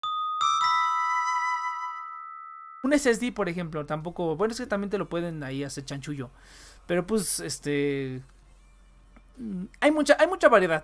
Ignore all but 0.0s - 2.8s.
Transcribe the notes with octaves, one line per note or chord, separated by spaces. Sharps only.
D#6
D6 E6
B5 E6 B6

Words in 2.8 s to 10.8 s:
Un SSD por ejemplo tampoco, bueno es que también te lo pueden ahí hacer chanchullo. Pero pues este hay mucha, hay mucha variedad.